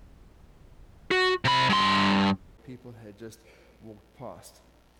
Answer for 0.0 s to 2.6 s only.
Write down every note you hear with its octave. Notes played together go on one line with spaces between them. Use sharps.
F#4
C3 B5
G2 C6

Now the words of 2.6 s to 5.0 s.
People had just walked past.